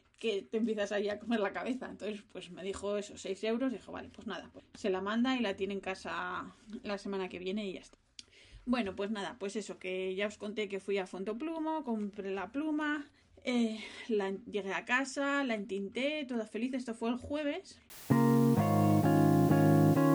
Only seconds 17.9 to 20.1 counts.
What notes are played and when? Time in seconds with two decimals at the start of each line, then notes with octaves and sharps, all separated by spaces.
18.10 C#3 A#3 F4 A#4
18.57 G#2 D#3 C#4 F4 C#5
19.03 G#2 D#3 C#4 F4 C#5
19.49 G#2 D#3 C#4 F4 C#5
19.95 D#3 C#4 F4 C#5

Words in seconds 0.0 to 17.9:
que te empiezas ahí a comer la cabeza. Entonces, pues me dijo eso, 6 euros, dijo, vale, pues nada, pues se la manda y la tiene en casa la semana que viene y ya está. Bueno, pues nada, pues eso, que ya os conté que fui a Fontoplumo, compré la pluma, eh, la, llegué a casa, la entinté, toda feliz, esto fue el jueves.